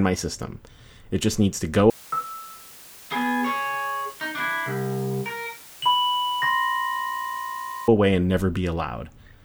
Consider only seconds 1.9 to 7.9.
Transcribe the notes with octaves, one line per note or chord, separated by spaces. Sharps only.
E6
B3 G#4
G#4 C#5
D#4
D4 E4
C2
A#4
B5 F#7
C6 A#6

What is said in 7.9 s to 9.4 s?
away and never be allowed.